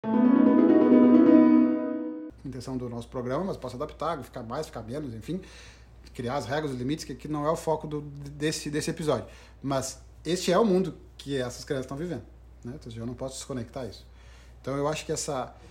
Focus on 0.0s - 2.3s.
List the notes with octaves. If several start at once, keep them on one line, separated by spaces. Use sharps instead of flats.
A3
B3
C#4
B3 D#4
B3 D#4
E4 G#4
D#4 F#4
B3 D#4
B3 D#4
B3 D#4
C#4 E4
B3 D#4